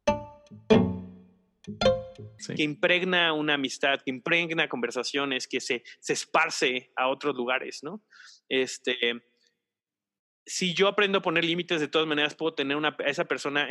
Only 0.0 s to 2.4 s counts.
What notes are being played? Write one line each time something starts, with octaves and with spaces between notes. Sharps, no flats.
D4
B1 F#2 A3
C5 F5